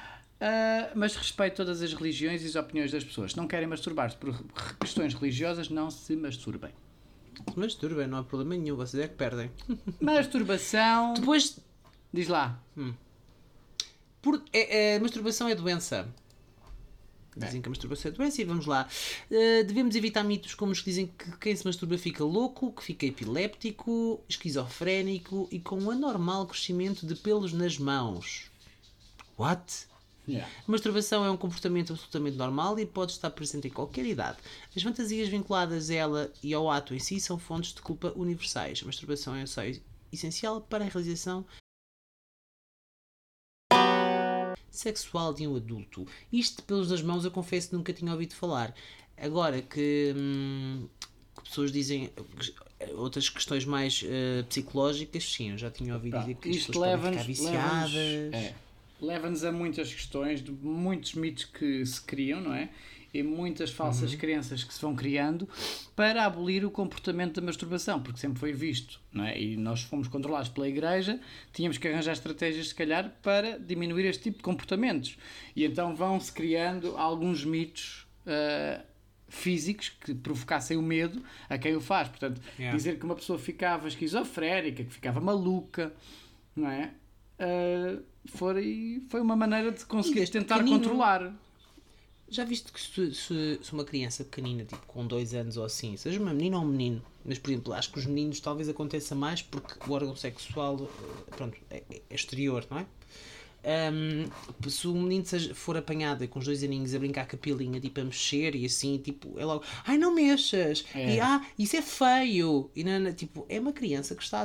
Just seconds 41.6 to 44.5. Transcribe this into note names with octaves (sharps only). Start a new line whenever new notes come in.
F#3 B3 F#4 G4